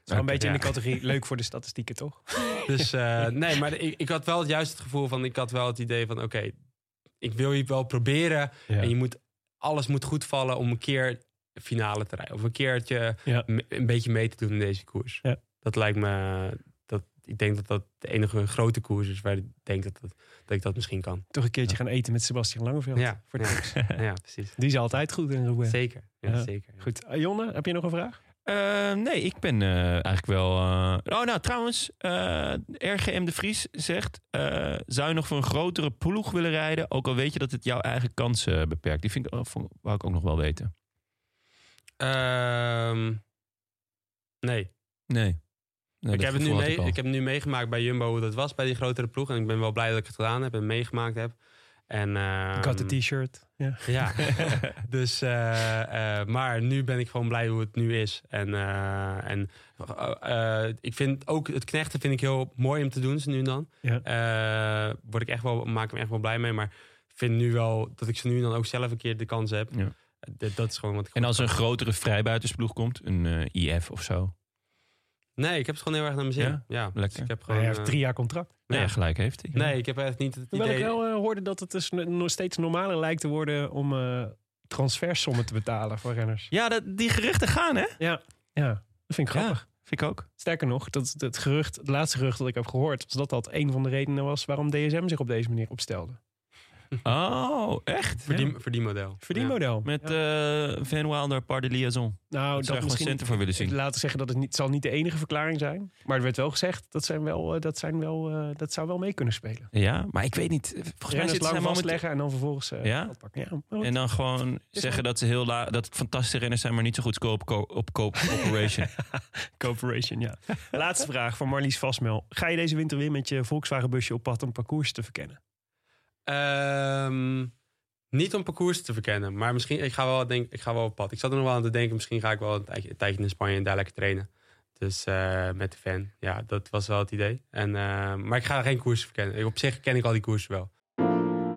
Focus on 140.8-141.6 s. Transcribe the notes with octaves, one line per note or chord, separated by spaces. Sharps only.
A2 F3 A#3 D4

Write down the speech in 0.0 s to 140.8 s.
Wel een beetje in de ja. categorie leuk voor de statistieken, toch? Dus eh, nee, maar ik, ik had wel het juist het gevoel van... Ik had wel het idee van, oké, ik wil je wel proberen. En je moet, alles moet goed vallen om een keer finale te rijden. Of een keertje Ja. me- een beetje mee te doen in deze koers. Ja. Dat lijkt me... Dat, ik denk dat dat de enige grote koers is waar ik denk dat, dat, dat ik dat misschien kan. Toch een keertje gaan eten met Sebastian Langeveld. Ja, Voor de ja. precies. Die is altijd goed in Roubaix. Zeker. Ja, Ja. zeker. Goed. Jonne, heb je nog een vraag? Eh, nee, ik ben eh, eigenlijk wel. eh, Oh, nou trouwens, eh, RGM de Vries zegt: eh, zou je nog voor een grotere ploeg willen rijden? Ook al weet je dat het jouw eigen kansen beperkt. Die vind ik, vond- wou ik ook nog wel weten. Ehm, nee. Nee. Nee, ik, heb het nu mee, al. ik heb het nu meegemaakt bij Jumbo hoe dat was bij die grotere ploeg. En ik ben wel blij dat ik het gedaan heb en meegemaakt heb. En, Ik had de ehm, t-shirt. Ja. Ja, dus, eh, eh, maar nu ben ik gewoon blij hoe het nu is. En, eh, en ik vind ook het knechten vind ik heel mooi om te doen, zo nu en dan. Ja. Eh, word ik echt wel, maak ik me echt wel blij mee. Maar ik vind nu wel dat ik ze nu en dan ook zelf een keer de kans heb. Ja. Dat, dat is gewoon wat ik En als er een grotere vrijbuitersploeg komt, een eh, IF of zo. Nee, ik heb het gewoon heel erg naar mijn zin. Ja? Ja, Lekker. Dus ik heb Hij gewoon... heeft eh, drie jaar contract. Nee, Ja. gelijk heeft hij. Nee, ik heb echt niet het Hoewel ik idee... wel eh, hoorde dat het dus nog steeds normaler lijkt te worden om eh transfersommen te betalen voor renners. Ja, dat, die geruchten gaan, hè? Ja, ja dat vind ik grappig. Ja, vind ik ook. Sterker nog, dat, het, gerucht, het laatste gerucht dat ik heb gehoord, was dat dat een van de redenen was waarom DSM zich op deze manier opstelde. Oh, echt? Verdien, verdienmodel. Verdienmodel. Met Ja. eh Van Wilder, Par de Liaison. nou, Daar zou dat je gewoon misschien. centen voor willen zien. Laten we zeggen dat het niet zal niet de enige verklaring zijn. Maar er werd wel gezegd dat zijn wel, eh, dat zijn wel, eh, dat zou wel mee kunnen spelen. Ja, maar ik weet niet. Volgens mij Renners zitten zij lang momenteel... vastleggen en dan vervolgens eh Ja? uitpakken. Ja, maar goed. En dan gewoon zeggen dat ze heel la dat het fantastische renners zijn, maar niet zo goed op, co- op co- operation. Corporation, ja. Laatste vraag van Marlies Vasmel. Ga je deze winter weer met je Volkswagen busje op pad om parcours te verkennen? Ehm, niet om parcours te verkennen, maar misschien, ik ga wel, denk, ik ga wel op pad. Ik zat er nog wel aan te denken, misschien ga ik wel een tijdje, een tijdje in Spanje en daar lekker trainen. Dus eh, met de fan, ja, dat was wel het idee. En, eh, maar ik ga geen koers verkennen. Op zich ken ik al die koersen wel.